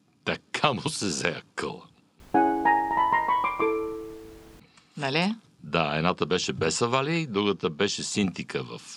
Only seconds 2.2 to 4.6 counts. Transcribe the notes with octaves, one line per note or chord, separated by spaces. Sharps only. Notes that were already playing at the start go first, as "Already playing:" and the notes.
C#4 E4 G#4 F#5 G#5
G#5 A#5
A#5
A5 B5
A#5 C6
B5 C#6
C6 D6
E4 A4 C6 D6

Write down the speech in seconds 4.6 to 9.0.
Нали? Да, едната беше Бесавали, другата беше Синтика в